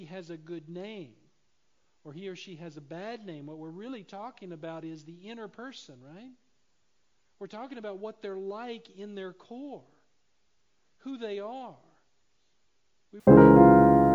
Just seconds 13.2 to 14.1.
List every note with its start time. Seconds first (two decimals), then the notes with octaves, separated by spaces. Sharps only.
13.27 C#2 C#3 E3 C5
13.37 A#4
13.56 F4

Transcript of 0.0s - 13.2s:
has a good name, or he or she has a bad name, what we're really talking about is the inner person, right? We're talking about what they're like in their core, who they are. We